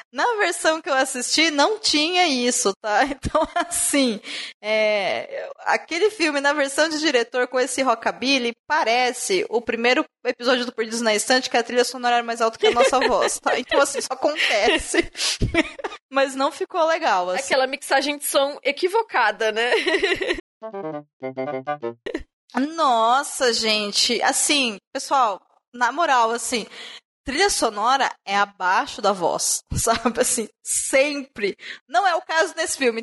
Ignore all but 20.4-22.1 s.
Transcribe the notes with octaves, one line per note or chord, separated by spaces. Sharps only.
A3
G3
D#3
D3
C3
C3
D3
C3
D3
A#2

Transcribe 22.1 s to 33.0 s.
Nossa, gente. Assim, pessoal, na moral, assim, trilha sonora é abaixo da voz, sabe? Assim, sempre. Não é o caso nesse filme.